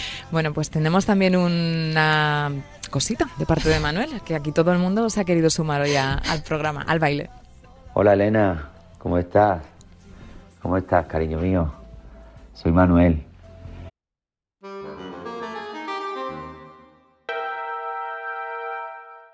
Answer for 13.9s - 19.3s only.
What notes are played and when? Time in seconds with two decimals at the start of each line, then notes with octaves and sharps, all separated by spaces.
14.63 G3
14.82 D2
14.96 F#2
15.10 F2
15.24 A#3
15.41 A3
15.55 G#4
15.74 D#4
15.88 G4
16.00 G4
16.15 C4
16.29 D#2
17.29 A#4 E5 G5